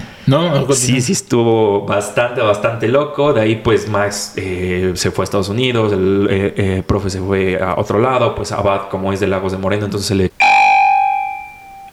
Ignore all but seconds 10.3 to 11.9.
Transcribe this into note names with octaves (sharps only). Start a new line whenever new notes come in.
G5 G#5